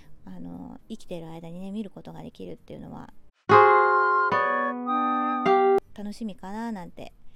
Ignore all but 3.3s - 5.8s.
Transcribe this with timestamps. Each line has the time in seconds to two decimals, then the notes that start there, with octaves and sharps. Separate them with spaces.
3.49 F#4 G#4 C5 C6 F6
4.32 B3 C#5 D5 C#6
4.87 D4 G5 D#6
5.46 G4 F5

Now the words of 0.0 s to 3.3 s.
あの生きてる間にね見ることができるっていうのは